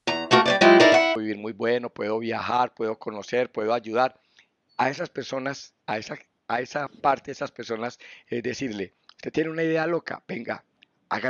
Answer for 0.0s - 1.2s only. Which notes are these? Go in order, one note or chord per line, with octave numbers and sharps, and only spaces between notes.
E2 A#5
A3 A#3 F#4 A#4
G3 C#5 D5
F#3 G#3 E4 F4 G4
D#4 E4 G#4 A#4 D5 D#5
E4 F#5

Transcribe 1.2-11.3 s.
vivir muy bueno, puedo viajar, puedo conocer, puedo ayudar. A esas personas, a esa, a esa parte de esas personas, es decirle, usted tiene una idea loca, venga, haga